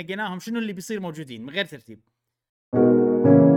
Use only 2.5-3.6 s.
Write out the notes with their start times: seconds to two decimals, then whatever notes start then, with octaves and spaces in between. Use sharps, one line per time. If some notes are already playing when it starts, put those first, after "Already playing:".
2.73 B2 G#3 D#4 F#4 A#4
3.24 C#3 E3 A#3 C#4 E4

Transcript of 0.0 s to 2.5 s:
لقيناهم شنو اللي بيصير موجودين من غير ترتيب